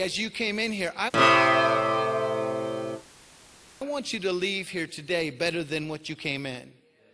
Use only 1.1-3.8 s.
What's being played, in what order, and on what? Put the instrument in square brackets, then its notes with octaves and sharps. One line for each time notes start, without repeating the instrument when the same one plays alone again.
[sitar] A2 C3